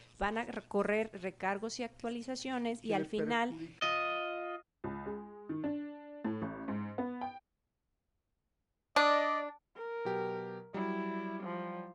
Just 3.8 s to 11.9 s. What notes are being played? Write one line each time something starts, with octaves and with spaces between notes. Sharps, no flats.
F4 D#5
C#2
G#3
D#3
D4
A2
A1
G#2
B3
G5
D4 D5 D#5
A#4
B2 F#3 G4
F#3 G3 E4
F3